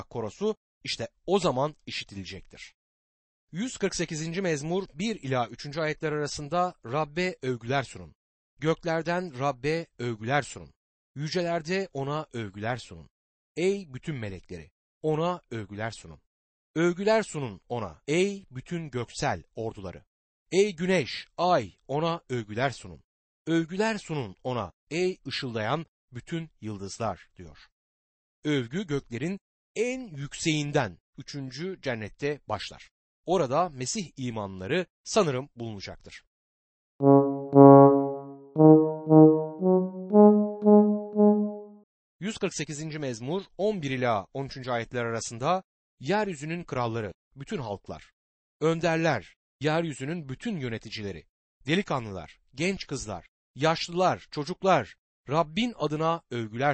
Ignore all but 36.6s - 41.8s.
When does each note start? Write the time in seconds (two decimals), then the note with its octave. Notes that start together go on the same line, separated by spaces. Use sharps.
37.03 C#3
37.55 C#3
38.58 D#3
39.09 D#3
39.62 F#3
40.13 G#3
40.65 G#3
41.15 G#3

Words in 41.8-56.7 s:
148. mezmur 11 ila 13. ayetler arasında yeryüzünün kralları, bütün halklar, önderler, yeryüzünün bütün yöneticileri, delikanlılar, genç kızlar, yaşlılar, çocuklar Rabbin adına övgüler